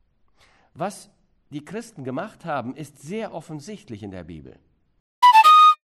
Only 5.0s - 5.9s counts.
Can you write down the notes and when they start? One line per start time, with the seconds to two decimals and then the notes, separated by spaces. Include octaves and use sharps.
5.23 B5
5.33 A5
5.44 D#6